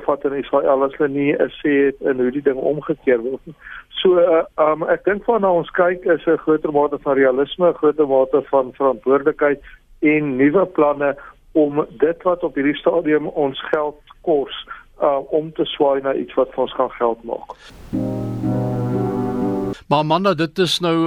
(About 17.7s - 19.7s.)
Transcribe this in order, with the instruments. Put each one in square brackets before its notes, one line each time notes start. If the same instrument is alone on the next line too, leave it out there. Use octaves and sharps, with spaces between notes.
[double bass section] A#2 [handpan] G3 C4 D#4
[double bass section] B2 [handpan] G3 C4 D#4
[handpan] G3 B3 D4 G4
G3 B3 D4 G4